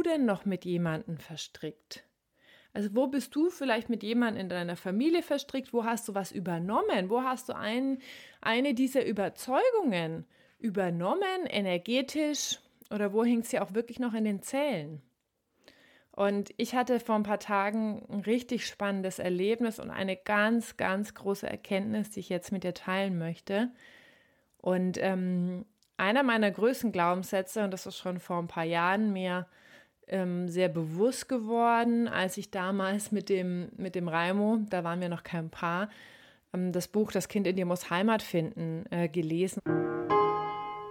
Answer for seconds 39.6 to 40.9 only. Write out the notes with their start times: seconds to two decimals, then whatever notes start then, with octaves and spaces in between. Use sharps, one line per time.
39.66 A#2 D#3
40.10 G#4 C6